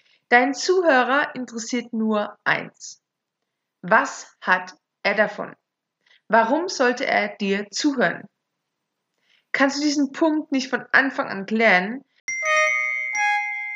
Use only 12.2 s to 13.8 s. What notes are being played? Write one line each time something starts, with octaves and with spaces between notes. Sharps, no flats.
C7
D#5 C#7
C7
C#7
G#5 C7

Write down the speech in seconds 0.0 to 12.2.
Dein Zuhörer interessiert nur eins. Was hat er davon? Warum sollte er dir zuhören? Kannst du diesen Punkt nicht von Anfang an klären,